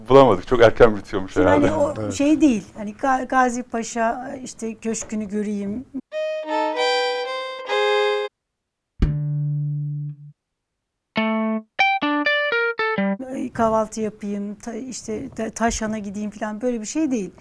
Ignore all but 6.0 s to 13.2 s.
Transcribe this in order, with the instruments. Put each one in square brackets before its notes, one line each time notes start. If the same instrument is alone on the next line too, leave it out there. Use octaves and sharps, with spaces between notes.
[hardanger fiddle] D#5
D#4 A4
B4 G5
C5
G#4 C5
[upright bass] D3
[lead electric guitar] A3
G5
D4
D5
A#4
A4
G3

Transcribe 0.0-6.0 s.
bulamadık. Çok erken bitiyormuş Şimdi herhalde. hani o Evet. şey değil. Hani Ga- Gazi Paşa işte köşkünü göreyim,